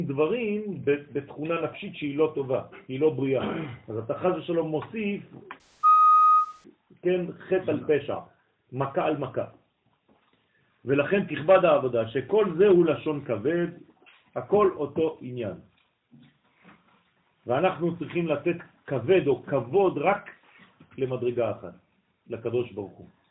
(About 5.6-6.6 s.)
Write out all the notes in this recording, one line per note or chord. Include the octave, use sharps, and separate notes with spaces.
D#6